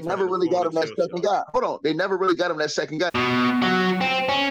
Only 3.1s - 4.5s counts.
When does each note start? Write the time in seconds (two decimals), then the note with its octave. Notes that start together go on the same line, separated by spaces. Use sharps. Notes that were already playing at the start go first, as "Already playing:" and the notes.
3.15 B2
3.62 F#3 F#4
4.01 C4
4.29 C#4